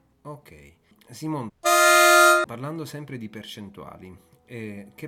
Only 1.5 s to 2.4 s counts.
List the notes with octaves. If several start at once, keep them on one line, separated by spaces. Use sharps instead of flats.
F4 D#5